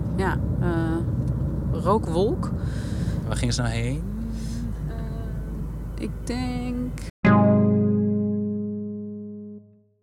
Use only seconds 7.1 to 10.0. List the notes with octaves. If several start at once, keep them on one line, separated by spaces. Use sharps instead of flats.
G#2 C3 F#3 G#3